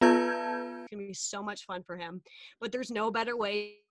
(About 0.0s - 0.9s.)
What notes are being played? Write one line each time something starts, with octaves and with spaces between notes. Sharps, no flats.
B3 F4 B4 A5 G6 G#6